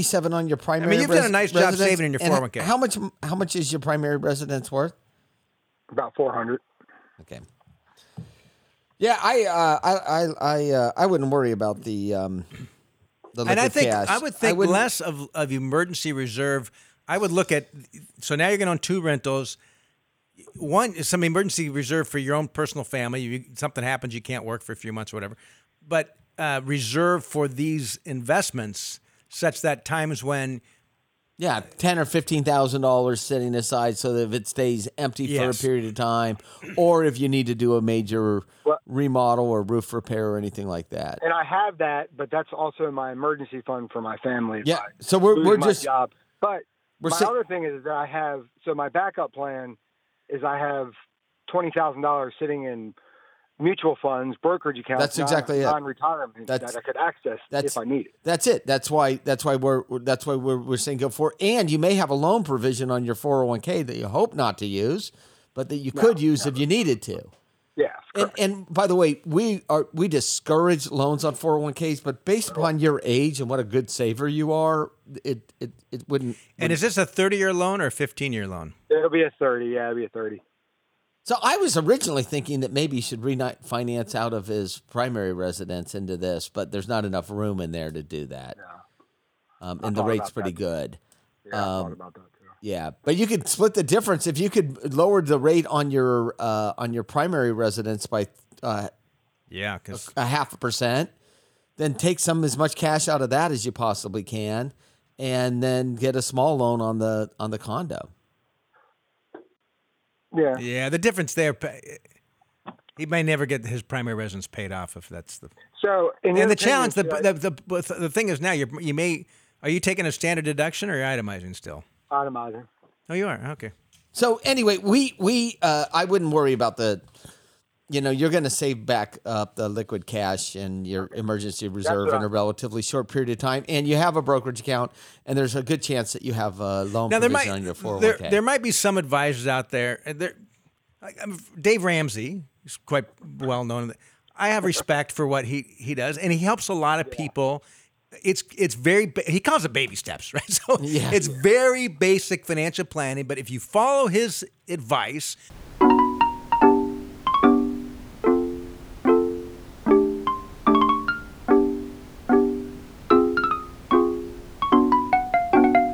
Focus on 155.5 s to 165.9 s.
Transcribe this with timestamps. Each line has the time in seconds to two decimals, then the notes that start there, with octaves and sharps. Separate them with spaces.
155.81 B3 D4 F#4 B5
155.90 A#5
155.99 B5
156.21 A#5
156.52 A#5
156.61 B3 D4 G4 A5
157.27 C6
157.34 C#6
157.43 B3 D4 G4 D6
158.24 C4 F4 A4
159.05 C4 F4 A4
159.86 A3 D4 G4
160.27 C6
160.67 A3 D4 G4 D6
160.75 C#6
160.81 C6
160.89 C#6
161.08 F6
161.48 B3 D4 G4
162.29 B3 D4 G4
163.10 C4 F4 G#4 E6
163.37 F6
163.44 E6
163.51 D#6
163.91 C4 F4 G#4 C#6
164.62 C#6
164.72 B3 D4 F#4 C6
164.92 B5
165.13 F#5
165.34 F5
165.53 B3 D4 F#4 G5
165.64 F#5
165.75 F5